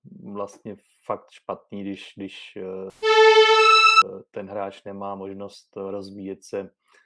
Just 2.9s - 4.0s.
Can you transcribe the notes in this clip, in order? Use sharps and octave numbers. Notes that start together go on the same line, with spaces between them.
A4
E6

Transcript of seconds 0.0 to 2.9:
vlastně fakt špatný, když, když eh,